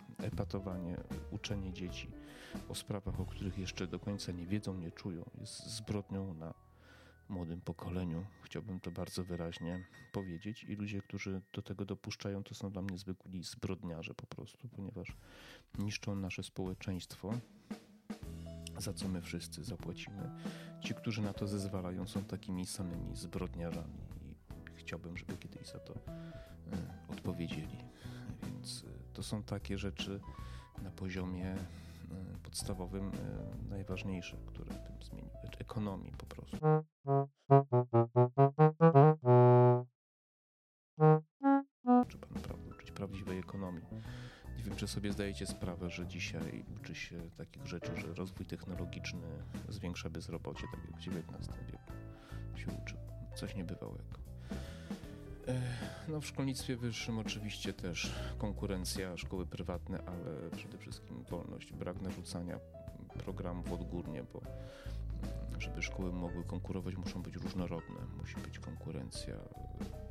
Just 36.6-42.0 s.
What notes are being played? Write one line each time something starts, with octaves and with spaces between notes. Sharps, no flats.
D#3
C#3
C#3
B2
A#2
B2
C#3
D#3
E3
C#3
D#3
B2
D#3
C#4
B3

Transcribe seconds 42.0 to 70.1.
Trzeba naprawdę uczyć prawdziwej ekonomii. Nie wiem, czy sobie zdajecie sprawę, że dzisiaj uczy się takich rzeczy, że rozwój technologiczny zwiększa bezrobocie, tak jak w XIX wieku się uczył. Coś niebywałego. E, no, w szkolnictwie wyższym oczywiście też konkurencja, szkoły prywatne, ale przede wszystkim wolność, brak narzucania programów odgórnie, bo żeby szkoły mogły konkurować, muszą być różnorodne, musi być konkurencja